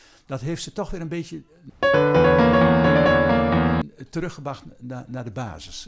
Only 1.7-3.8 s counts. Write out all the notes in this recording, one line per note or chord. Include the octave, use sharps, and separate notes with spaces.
C#5
D3 B4
E2 B4
C#5
A#3
C#5
E2
D3 C#5
D5
E2 C#5
A#3
E2